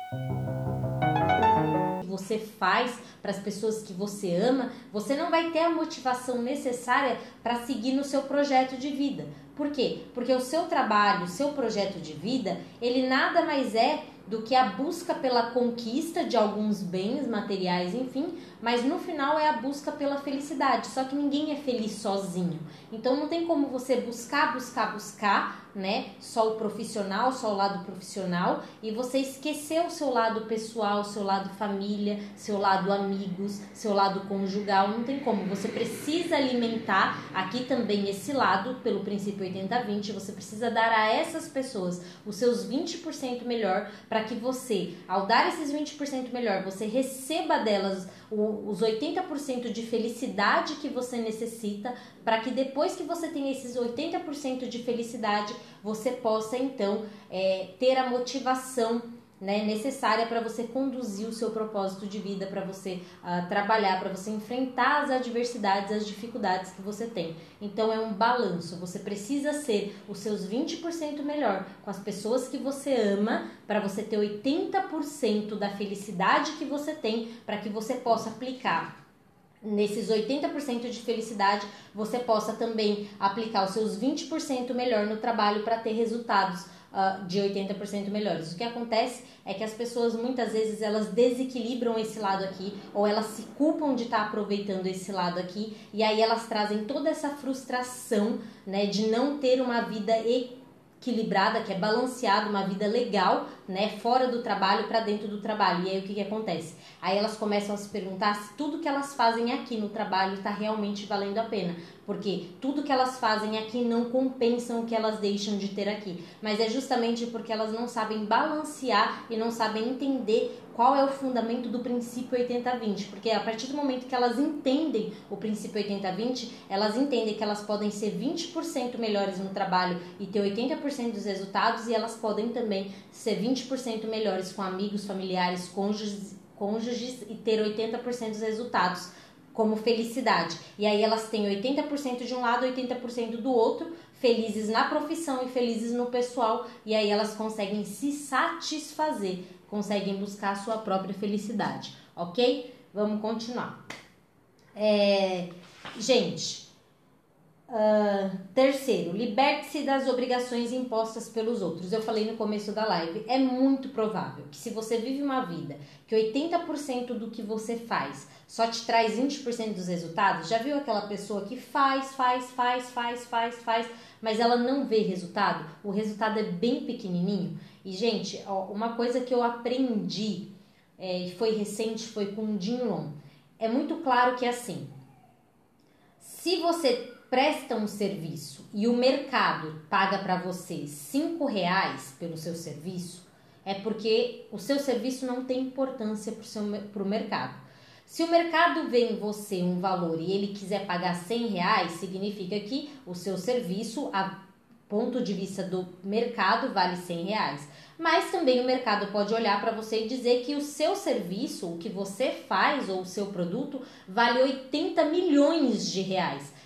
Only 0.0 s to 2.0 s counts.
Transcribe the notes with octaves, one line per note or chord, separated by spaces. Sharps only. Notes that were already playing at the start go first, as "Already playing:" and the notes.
Already playing: F#5
C3
C2
C3
C2
C3
D#3 F#5
F#2 G#5
F#5
A3 A5
D#3
F#3